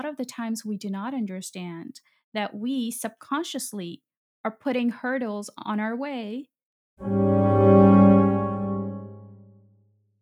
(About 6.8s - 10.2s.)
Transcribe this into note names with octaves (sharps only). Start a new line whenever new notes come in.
G#2 G3 C#4